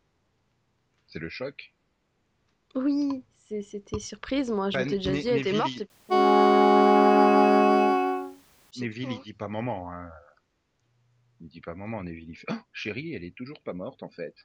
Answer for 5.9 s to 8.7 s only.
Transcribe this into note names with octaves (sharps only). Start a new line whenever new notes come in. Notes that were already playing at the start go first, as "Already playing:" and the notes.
G#3 C#4 F#4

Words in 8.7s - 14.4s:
Neville, il dit pas maman. Hein. Il dit pas maman. Neville, il fait Ah, chérie, elle est toujours pas morte en fait.